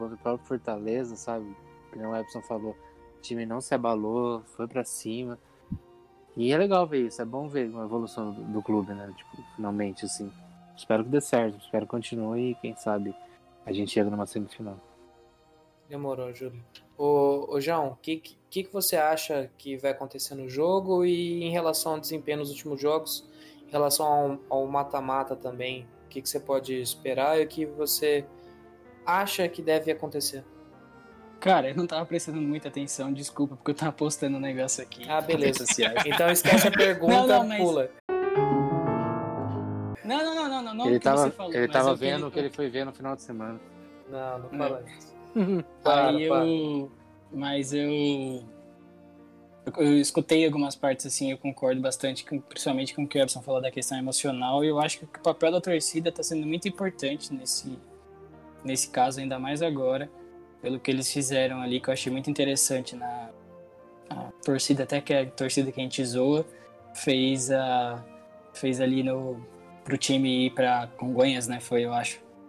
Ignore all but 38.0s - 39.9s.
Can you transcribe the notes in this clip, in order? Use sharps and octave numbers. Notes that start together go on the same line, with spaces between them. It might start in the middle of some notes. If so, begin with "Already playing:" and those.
F#4
G4
D2 G#4
C#3
E3
A#2 A4
A#2
A#2
G#1
G#2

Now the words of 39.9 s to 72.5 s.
Não, não, não, não, não, não ele tava, falou, Ele tava vendo o que ele foi ver no final de semana. Não, não fala isso. para, Aí eu. Mas eu. Eu escutei algumas partes assim, eu concordo bastante, com, principalmente com o que o Ebson falou da questão emocional. E eu acho que o papel da torcida está sendo muito importante nesse, nesse caso, ainda mais agora pelo que eles fizeram ali, que eu achei muito interessante na a torcida, até que a torcida que a gente zoa, fez, a, fez ali no, pro time ir para Congonhas, né? Foi, eu acho.